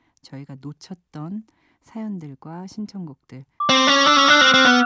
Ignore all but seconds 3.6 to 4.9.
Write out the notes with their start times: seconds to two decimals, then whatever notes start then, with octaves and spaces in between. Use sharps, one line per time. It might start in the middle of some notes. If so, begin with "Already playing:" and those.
Already playing: D6
3.69 C4
3.87 C#4
4.05 D4 E6
4.17 C#4 F6
4.28 D4 F#6
4.41 C4 F6
4.54 C4
4.59 F6
4.65 B3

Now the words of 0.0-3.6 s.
저희가 놓쳤던 사연들과 신청곡들